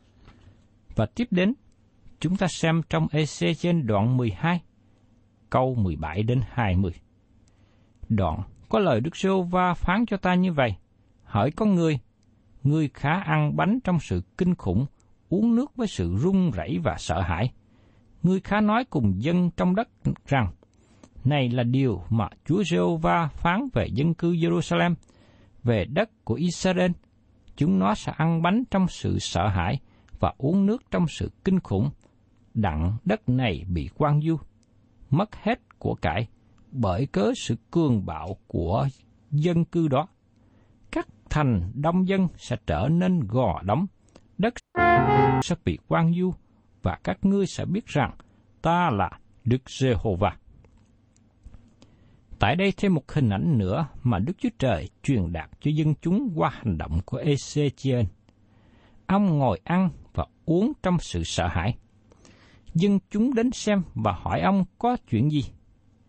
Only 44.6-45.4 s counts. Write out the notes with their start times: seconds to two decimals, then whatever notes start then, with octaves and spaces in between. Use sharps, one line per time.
44.76 D2 F4
44.96 C3
45.06 G#4
45.15 C3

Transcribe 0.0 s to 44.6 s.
Và tiếp đến, chúng ta xem trong EC trên đoạn 12, câu 17 đến 20. Đoạn có lời Đức Sô va phán cho ta như vậy. Hỏi con người, người khá ăn bánh trong sự kinh khủng, uống nước với sự run rẩy và sợ hãi. Ngươi khá nói cùng dân trong đất rằng, này là điều mà Chúa Giê-hô-va phán về dân cư Jerusalem, về đất của Israel. Chúng nó sẽ ăn bánh trong sự sợ hãi và uống nước trong sự kinh khủng. Đặng đất này bị quan du, mất hết của cải, bởi cớ sự cường bạo của dân cư đó. Các thành đông dân sẽ trở nên gò đóng, đất